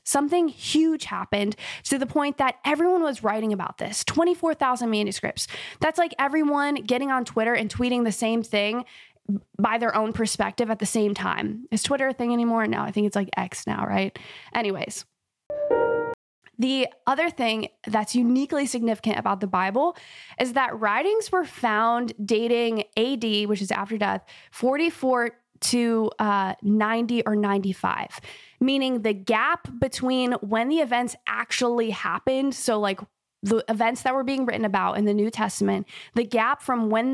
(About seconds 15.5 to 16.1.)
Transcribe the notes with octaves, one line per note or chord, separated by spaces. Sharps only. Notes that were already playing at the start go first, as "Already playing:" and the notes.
Already playing: D5
A#4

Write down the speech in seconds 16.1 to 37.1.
the other thing that's uniquely significant about the Bible is that writings were found dating AD, which is after death, 44 to uh, 90 or 95, meaning the gap between when the events actually happened. So, like the events that were being written about in the New Testament, the gap from when